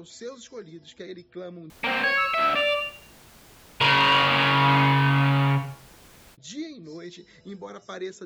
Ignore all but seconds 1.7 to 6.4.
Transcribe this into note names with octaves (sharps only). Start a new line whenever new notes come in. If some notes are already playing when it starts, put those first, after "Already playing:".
A#3 C4
C#5 G#6
E6
D2 E5
D5 F7
C#3 A#4